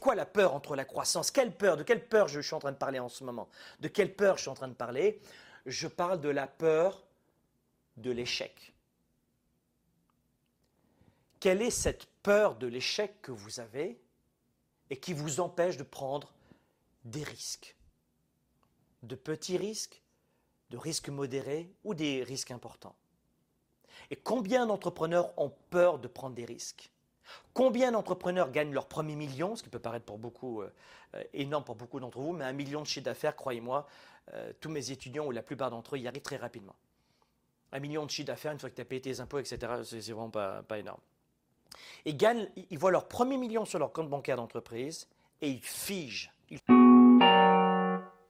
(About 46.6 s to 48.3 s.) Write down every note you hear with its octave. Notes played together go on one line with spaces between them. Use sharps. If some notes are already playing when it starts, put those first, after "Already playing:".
B3 F#4 G#4
F#3 A#4 D5 G5 A#5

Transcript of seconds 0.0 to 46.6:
quoi la peur entre la croissance? Quelle peur? De quelle peur je suis en train de parler en ce moment? De quelle peur je suis en train de parler? Je parle de la peur de l'échec. Quelle est cette peur de l'échec que vous avez et qui vous empêche de prendre des risques? De petits risques, de risques modérés ou des risques importants. Et combien d'entrepreneurs ont peur de prendre des risques? Combien d'entrepreneurs gagnent leur premier million, ce qui peut paraître pour beaucoup euh, énorme pour beaucoup d'entre vous, mais un million de chiffre d'affaires, croyez-moi, euh, tous mes étudiants ou la plupart d'entre eux y arrivent très rapidement. Un million de chiffre d'affaires, une fois que tu as payé tes impôts, etc., c'est vraiment pas, énorme. Gagnent, ils voient leur premier million sur leur compte bancaire d'entreprise et ils figent, ils